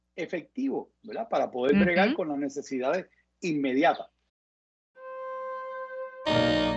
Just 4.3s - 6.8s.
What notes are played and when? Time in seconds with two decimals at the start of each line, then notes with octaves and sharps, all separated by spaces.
5.01 C5
6.26 B1 B2 A#3 D#4 D5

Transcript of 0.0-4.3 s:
efectivo, ¿verdad? Para poder Ujú. bregar con las necesidades inmediatas.